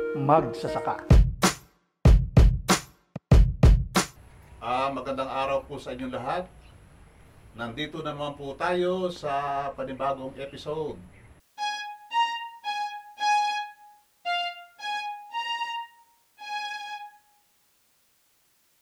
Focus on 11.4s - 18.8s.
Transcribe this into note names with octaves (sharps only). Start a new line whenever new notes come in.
G#5
A#5
G#5
G#5
F5
G#5
A#5
G#5